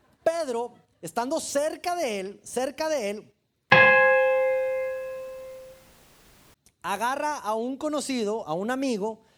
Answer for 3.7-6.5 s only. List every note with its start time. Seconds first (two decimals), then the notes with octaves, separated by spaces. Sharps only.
3.72 C5 G#5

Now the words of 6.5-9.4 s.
agarra a un conocido, a un amigo